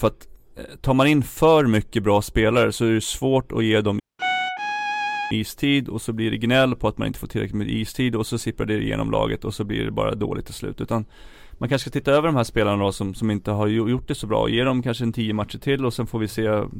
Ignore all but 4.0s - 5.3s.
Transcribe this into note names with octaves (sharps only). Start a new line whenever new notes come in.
F#5
G#5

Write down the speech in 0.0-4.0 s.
För att Eh, tar man in för mycket bra spelare så är det svårt att ge dem